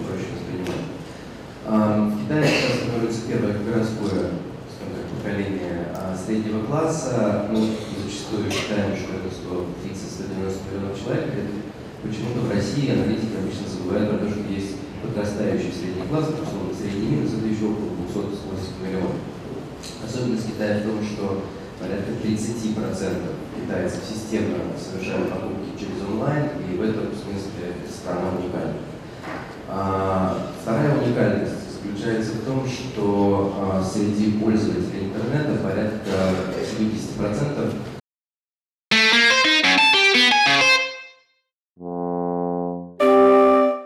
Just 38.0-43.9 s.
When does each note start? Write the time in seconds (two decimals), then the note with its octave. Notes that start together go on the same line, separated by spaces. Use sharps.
38.92 A3
39.13 A#3
39.30 C5
39.45 D#4
39.64 F#2
39.78 A5
39.94 G4
40.15 B3
40.32 G#5
40.46 C#3
40.61 C5
41.79 F2
43.01 C4 G4 D5